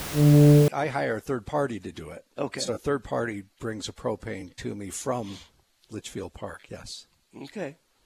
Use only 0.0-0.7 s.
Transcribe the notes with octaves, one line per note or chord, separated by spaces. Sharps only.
D3